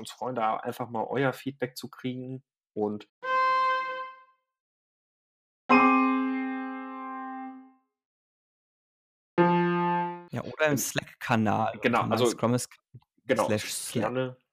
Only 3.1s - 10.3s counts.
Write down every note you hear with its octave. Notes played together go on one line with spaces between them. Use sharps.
C5
C4 G#4 C6 D6 D#7
F3